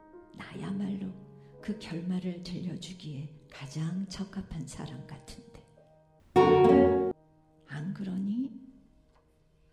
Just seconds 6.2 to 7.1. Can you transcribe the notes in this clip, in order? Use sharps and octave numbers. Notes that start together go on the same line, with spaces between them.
D3 F#4 A#4
A#3
C#4